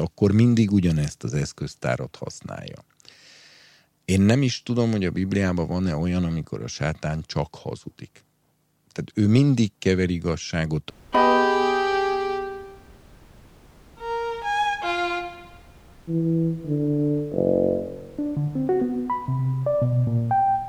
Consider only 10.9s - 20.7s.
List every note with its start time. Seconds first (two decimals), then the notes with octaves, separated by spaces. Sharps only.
11.14 B3 G4 G#4 D#5 B5
13.99 A#4
14.43 G#5
14.83 F4
16.08 E3
16.65 D3
17.32 F#1
18.19 D4
18.37 D3
18.55 C4
18.69 F#4
18.81 B3
19.10 B5
19.28 C3
19.66 D5
19.82 B2
20.07 A#2
20.31 G5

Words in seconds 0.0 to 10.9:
akkor mindig ugyanezt az eszköztárat használja. Én nem is tudom, hogy a Bibliában van-e olyan, amikor a sátán csak hazudik. Tehát ő mindig kever igazságot